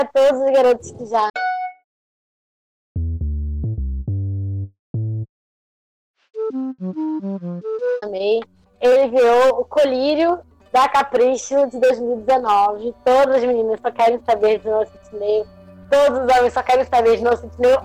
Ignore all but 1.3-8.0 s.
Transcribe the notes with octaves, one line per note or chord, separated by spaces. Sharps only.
F#5
E2
D2
A2
C2
G2
A2
A4
C4
F#3
D#4
G3
F3
A4
B4